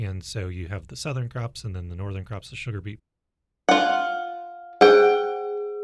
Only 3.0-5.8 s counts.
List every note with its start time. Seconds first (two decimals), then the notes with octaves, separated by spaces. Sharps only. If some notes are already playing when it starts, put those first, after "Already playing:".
3.69 F4 F#5
4.81 G#4 F#5 G5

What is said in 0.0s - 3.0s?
And so you have the southern crops and then the northern crops, the sugar beet